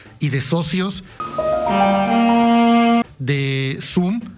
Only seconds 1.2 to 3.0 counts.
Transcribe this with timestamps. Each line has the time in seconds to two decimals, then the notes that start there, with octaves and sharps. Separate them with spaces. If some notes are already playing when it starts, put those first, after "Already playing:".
Already playing: D#6
1.38 D#5
1.52 F5
1.66 G3 A#5
1.80 G5
1.94 F5
2.08 A#3 G5
2.29 A#5